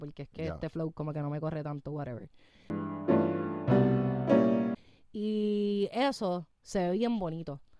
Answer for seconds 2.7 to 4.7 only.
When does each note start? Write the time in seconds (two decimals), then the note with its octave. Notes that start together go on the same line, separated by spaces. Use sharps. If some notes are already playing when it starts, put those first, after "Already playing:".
Already playing: G2 E3 G#3
3.08 G2 E3 A3 C#4 F4
3.68 C2 B2 G3
4.27 A#2 G3 A#3 C#4 E4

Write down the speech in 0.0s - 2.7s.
Porque es que este flow como que no me corre tanto, whatever.